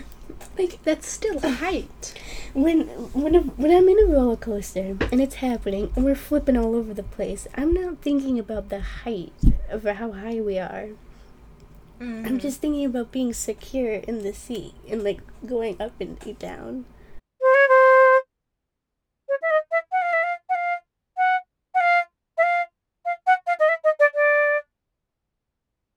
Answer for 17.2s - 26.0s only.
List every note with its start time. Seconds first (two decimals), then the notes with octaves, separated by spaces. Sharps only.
17.41 C5
17.54 C#5
17.68 C5
19.28 C#5
19.42 E5
19.50 D#5
19.71 E5
19.91 F#5
20.01 F5
20.12 E5
20.23 F5
20.49 F#5
20.54 F5
21.17 F#5
21.74 F#5
21.80 F5
22.37 E5
22.43 F5
23.05 F5
23.26 F#5
23.46 F5
23.59 D#5
23.68 E5
23.84 D#5
23.99 D5
24.14 D5